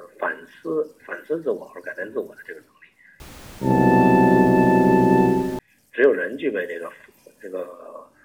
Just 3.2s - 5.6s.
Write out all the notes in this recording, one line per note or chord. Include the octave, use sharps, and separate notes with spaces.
C2 B2 F#3 A5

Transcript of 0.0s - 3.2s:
反思反思自我或者改变自我的这个能力。